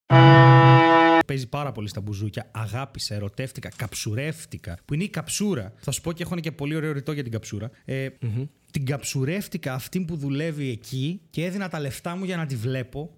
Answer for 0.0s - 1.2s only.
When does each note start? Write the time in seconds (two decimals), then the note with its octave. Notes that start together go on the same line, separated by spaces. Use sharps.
0.11 C3 E3
0.22 C#3
0.34 C3
0.62 C3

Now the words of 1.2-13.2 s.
παίζει πάρα πολύ στα μπουζούκια. Αγάπησα, ερωτεύτηκα, καψουρεύτηκα. Που είναι η καψούρα. Θα σου πω και έχω ένα και πολύ ωραίο ρητό για την καψούρα. Ε, Την καψουρεύτηκα αυτή που δουλεύει εκεί και έδινα τα λεφτά μου για να τη βλέπω.